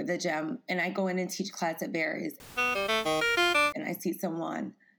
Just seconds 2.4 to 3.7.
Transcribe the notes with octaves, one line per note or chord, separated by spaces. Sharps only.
B3
G3
A3
D#3
A#4
F4
D4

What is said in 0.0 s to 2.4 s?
to the gym and I go in and teach class at Barry's